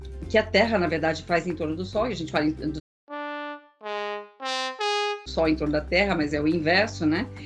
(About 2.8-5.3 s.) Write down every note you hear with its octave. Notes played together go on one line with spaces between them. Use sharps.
D4
G#3
C4
G#4